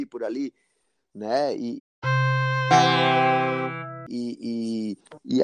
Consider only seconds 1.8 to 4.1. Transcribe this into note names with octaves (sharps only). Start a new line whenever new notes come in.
C3 C5
E3 C4 G4 F#5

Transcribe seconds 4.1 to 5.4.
e, e, e